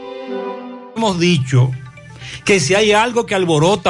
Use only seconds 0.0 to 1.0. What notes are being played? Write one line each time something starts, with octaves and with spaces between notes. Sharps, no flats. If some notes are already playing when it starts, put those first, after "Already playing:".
Already playing: C4 G4 B4
G3 B3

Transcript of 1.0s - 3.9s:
hemos dicho que si hay algo que alborota